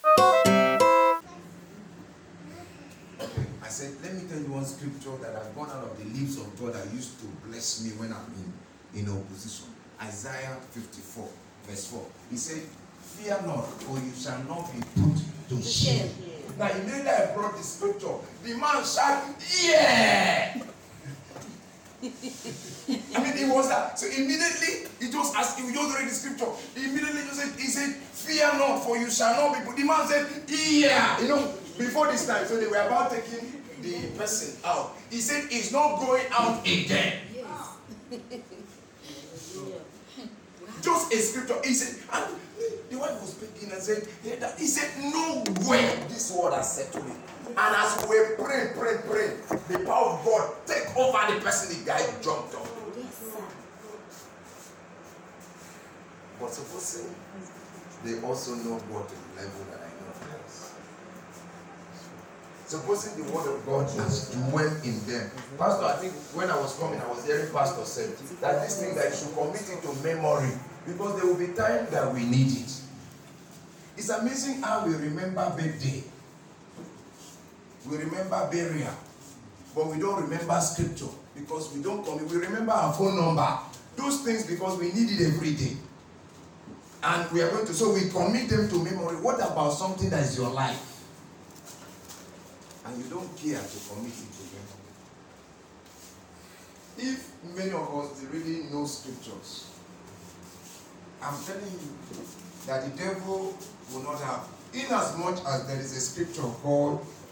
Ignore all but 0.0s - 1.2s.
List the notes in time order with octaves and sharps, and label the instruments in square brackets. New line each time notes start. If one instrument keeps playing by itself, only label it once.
[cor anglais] D#5
[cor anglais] F#4 [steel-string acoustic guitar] C5
[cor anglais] E5
[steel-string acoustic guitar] C3 G3
[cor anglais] E4 [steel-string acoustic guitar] C5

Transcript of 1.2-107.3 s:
Okay, I said, let me tell you one scripture that has gone out of the lips of God that used to bless me when I'm in, in opposition. Isaiah 54, verse 4. He said, Fear not, for you shall not be put to shame. Now, immediately I brought the scripture. The man shouted, Yeah! I mean, it was that. So immediately, he just asked, he just read the scripture. He immediately just said, he said, Fear not, for you shall not be put. The man said, Yeah! You know, before this time, so they were about taking the person out. He said, He's not going out again. Just a scripture. He said, and the wife was speaking and said, he said, No way this word has settled it. And as we pray, pray, pray, the power of God take over the person, the guy jumped up. But supposing they also know God to the level that I know yes. Supposing the word of God has dwelt in them. Pastor, I think when I was coming, I was hearing Pastor said that this thing that you should commit into memory because there will be time that we need it. It's amazing how we remember birthday. We remember burial, but we don't remember scripture because we don't commit. We remember our phone number. Those things because we need it every day. And we are going to, so we commit them to memory. What about something that is your life? And you don't care to commit it to memory. If many of us really know scriptures, I'm telling you that the devil will not have. In as much as there is a scripture called,